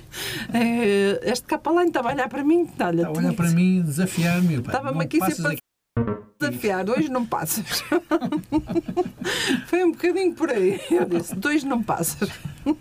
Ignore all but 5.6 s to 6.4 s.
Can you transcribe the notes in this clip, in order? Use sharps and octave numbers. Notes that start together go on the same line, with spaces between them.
A#2
G#2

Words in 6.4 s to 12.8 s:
desafiar, hoje não passas. Foi um bocadinho por aí. Eu disse, dois não passas.